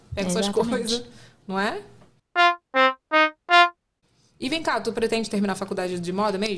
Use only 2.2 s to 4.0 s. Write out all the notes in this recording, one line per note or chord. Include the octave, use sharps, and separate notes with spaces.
F4
C4
D#4
F4